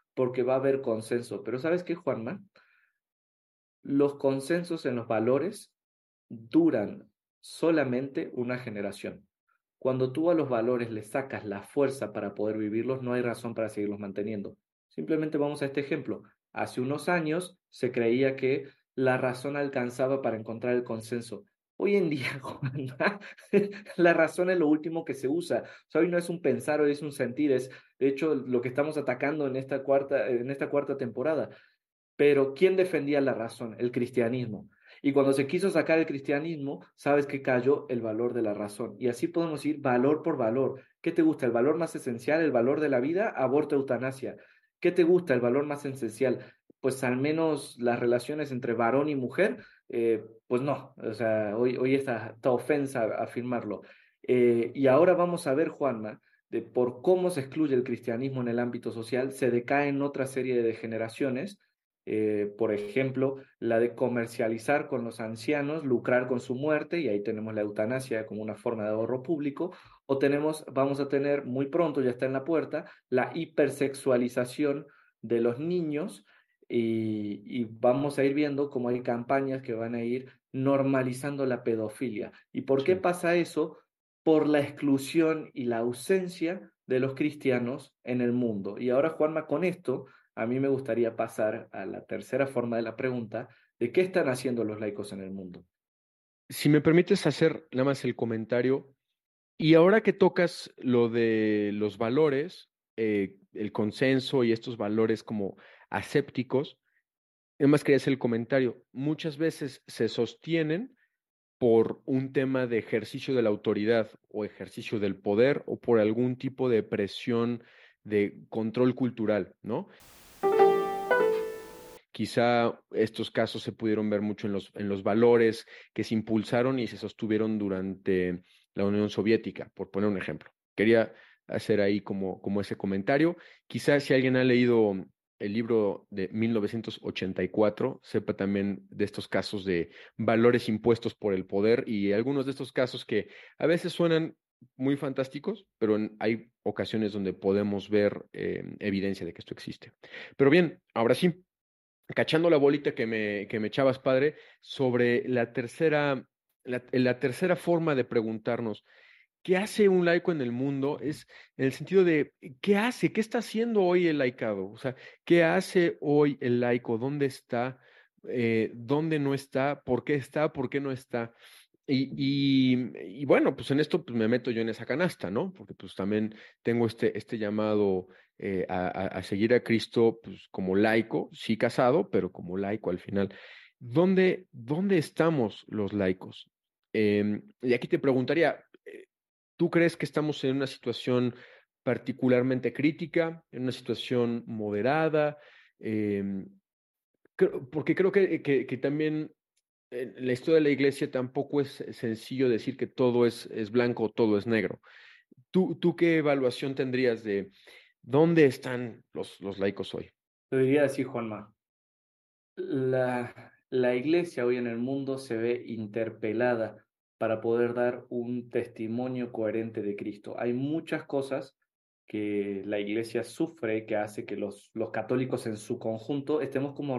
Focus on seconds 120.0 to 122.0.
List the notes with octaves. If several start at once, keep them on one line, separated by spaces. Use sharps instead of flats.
G4
A4
G4
B4
A4